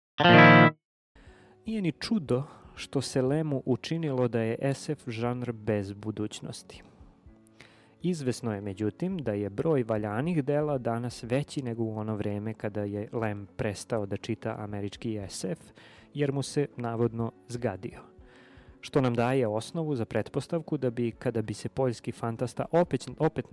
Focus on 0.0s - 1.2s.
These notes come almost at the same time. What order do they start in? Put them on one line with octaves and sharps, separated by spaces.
D3 F3 A#2 D#3 E4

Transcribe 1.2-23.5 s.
nije ni čudo što se Lemu učinilo da je SF žanr bez budućnosti. Izvesno je međutim da je broj valjanih dela danas veći nego u ono vreme kada je Lem prestao da čita američki SF, jer mu se navodno zgadio što nam daje osnovu za pretpostavku da bi, kada bi se poljski fantasta opet, opet